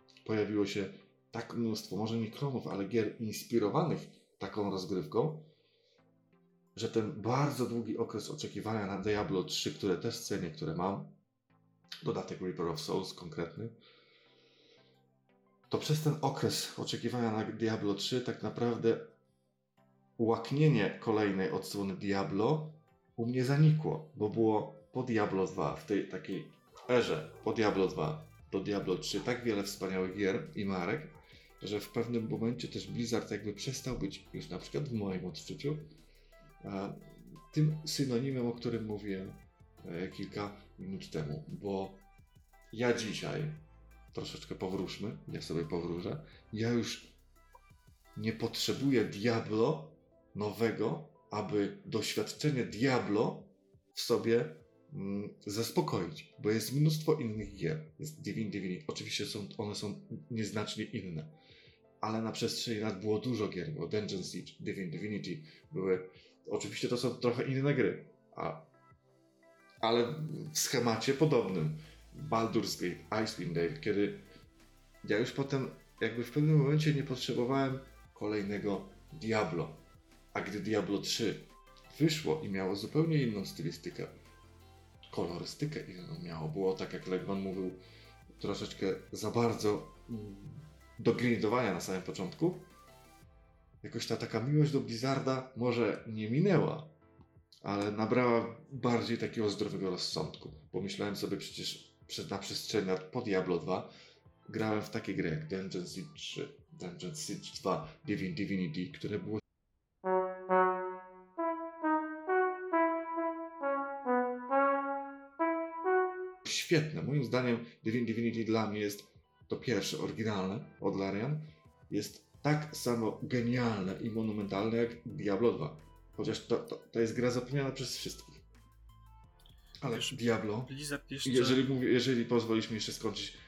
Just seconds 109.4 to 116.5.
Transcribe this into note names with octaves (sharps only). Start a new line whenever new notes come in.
F#3
F#3
E4
D#4
F#4
E4
E4
C#4
B3
C#4
E4
F#4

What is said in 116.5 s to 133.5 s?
świetne. Moim zdaniem Divine Divinity dla mnie jest to pierwsze, oryginalne od Larian. Jest tak samo genialne i monumentalne jak Diablo 2. Chociaż to, to, to jest gra zapomniana przez wszystkich. Ale Wiesz, Diablo. Jeszcze... Jeżeli, mówię, jeżeli pozwolisz mi jeszcze skończyć.